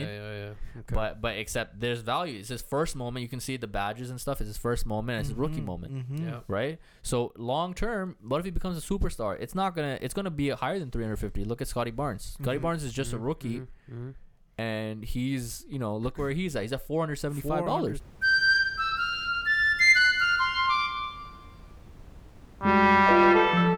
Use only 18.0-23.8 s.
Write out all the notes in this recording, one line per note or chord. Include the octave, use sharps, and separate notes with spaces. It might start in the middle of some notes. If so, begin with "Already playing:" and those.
G6
E6
F6
F6
A6
C7
F#6
F6
C6
D6
F#2 G3 G#3 F#4
F4 B4 D#5
A4
F3 E6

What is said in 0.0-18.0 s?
Yeah, yeah, yeah. Okay. But but except there's value. It's his first moment. You can see the badges and stuff. It's his first moment. It's his rookie moment. Mhm. yeah. Right. So long term, what if he becomes a superstar? It's not gonna. It's gonna be higher than 350. Look at Scottie Barnes. Scottie Mhm. Barnes is just a Mhm, rookie, mhm, mhm. And he's you know look where he's at. He's at 475 400 dollars.